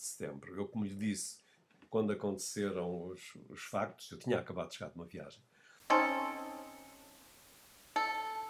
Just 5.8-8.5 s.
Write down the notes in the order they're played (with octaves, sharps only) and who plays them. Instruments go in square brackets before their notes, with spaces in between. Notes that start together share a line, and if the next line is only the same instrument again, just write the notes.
[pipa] C4 C#4 D#4 A4
A4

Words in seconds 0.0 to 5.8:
de setembro. Eu, como lhe disse, quando aconteceram os, os factos, eu tinha acabado de chegar de uma viagem.